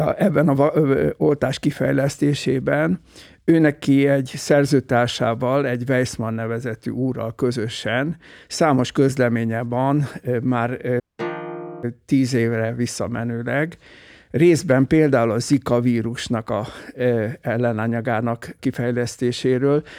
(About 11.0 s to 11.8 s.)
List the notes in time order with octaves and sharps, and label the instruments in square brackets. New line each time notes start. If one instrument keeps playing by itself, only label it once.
[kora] D#3 F3 D4 G5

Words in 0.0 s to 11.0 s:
ebben a oltás kifejlesztésében. Ő neki egy szerzőtársával, egy Weissmann nevezetű úrral közösen számos közleménye van, már